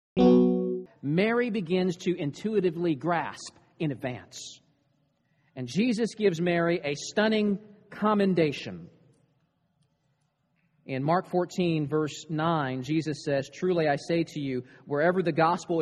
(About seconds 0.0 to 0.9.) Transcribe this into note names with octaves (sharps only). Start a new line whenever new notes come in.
F#3 B3 F#4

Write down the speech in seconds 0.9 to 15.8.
Mary begins to intuitively grasp in advance. And Jesus gives Mary a stunning commendation. In Mark 14, verse 9, Jesus says, Truly I say to you, wherever the gospel